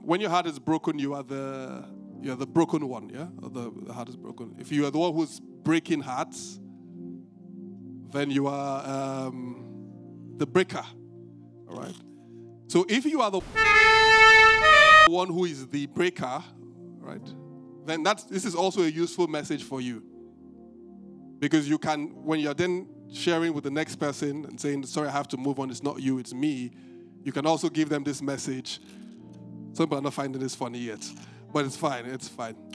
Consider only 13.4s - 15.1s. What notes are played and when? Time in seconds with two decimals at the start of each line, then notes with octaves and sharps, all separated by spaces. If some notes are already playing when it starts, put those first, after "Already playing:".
13.56 A4
13.65 G#4
13.73 A4
14.62 D#5
14.73 D5
14.83 D#5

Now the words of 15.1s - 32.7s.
one who is the breaker, right, then that's this is also a useful message for you. Because you can, when you're then sharing with the next person and saying, sorry, I have to move on, it's not you, it's me, you can also give them this message. Some people are not finding this funny yet, but it's fine, it's fine.